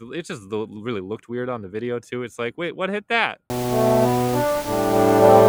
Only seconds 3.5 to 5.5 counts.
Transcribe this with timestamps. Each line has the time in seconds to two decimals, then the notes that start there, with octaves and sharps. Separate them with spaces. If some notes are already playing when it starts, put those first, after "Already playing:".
Already playing: B2
3.71 A3
4.01 B3
4.33 D4
4.64 A2 G3 D4
4.95 D4
5.22 D4
5.27 C4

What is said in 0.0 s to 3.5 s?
It just really looked weird on the video too. It's like, wait, what hit that?